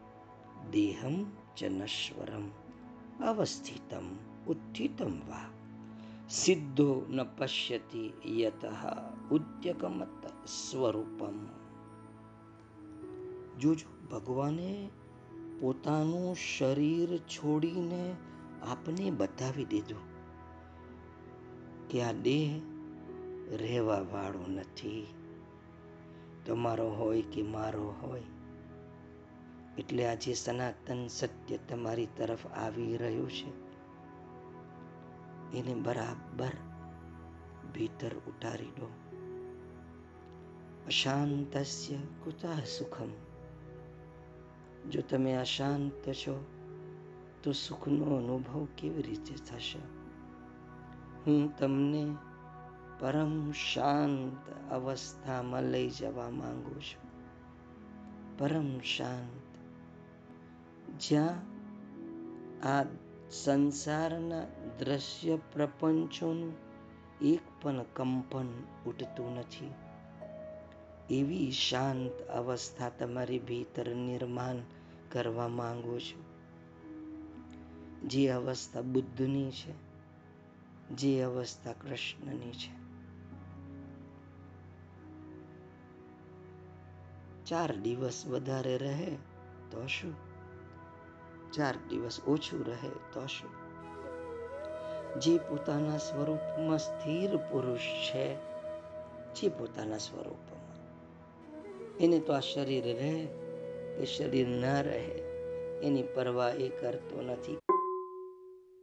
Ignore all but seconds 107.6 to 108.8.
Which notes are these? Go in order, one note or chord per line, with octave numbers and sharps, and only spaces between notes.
F#4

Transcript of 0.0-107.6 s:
દેહમ ચ અવસ્થિતમ ઉત્થિતમ વા. સિદ્ધો ન પશ્યતિ યત ઉદ્યગમત સ્વરૂપમ. જોજો, ભગવાને પોતાનું શરીર છોડીને આપને બતાવી દીધું કે આ દેહ રહેવા વાળો નથી. તમારો હોય કે મારો હોય, એટલે આજે સનાતન સત્ય તમારી તરફ આવી રહ્યું છે. એને બરાબર ભીતર ઉતારી દો. અશાંતસ્ય કુતા સુખમ. જો તમે અશાંત છો, તો સુખનો અનુભવ કેવી રીતે થશે? હું તમને પરમ શાંત અવસ્થામાં લઈ જવા માંગુ છું. પરમ શાંત. જ્યાં આ સંસારના દ્રશ્ય પ્રપંચોનું એક પણ કંપન ઉઠતું નથી. એવી શાંત અવસ્થા તમારી ભીતર નિર્માણ કરવા માંગુ છું. જે અવસ્થા બુદ્ધની છે, જે અવસ્થા કૃષ્ણની છે. ચાર દિવસ વધારે રહે તો શું? ચાર દિવસ ઓછું રહે તો શું? જે પોતાના સ્વરૂપમાં સ્થિર પુરુષ છે, જે પોતાના સ્વરૂપમાં એને તો આ શરીર રહે કે શરીર ન રહે, એની પરવા એ કરતો નથી.